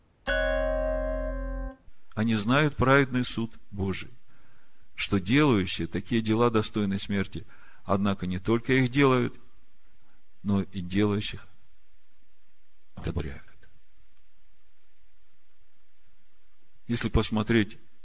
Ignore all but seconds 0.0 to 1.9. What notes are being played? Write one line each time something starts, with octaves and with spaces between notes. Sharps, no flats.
F1 C4 C#5 D#5 F#6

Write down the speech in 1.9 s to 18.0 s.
Они знают праведный суд Божий, что делающие такие дела достойны смерти, однако не только их делают, но и делающих одобряют. Если посмотреть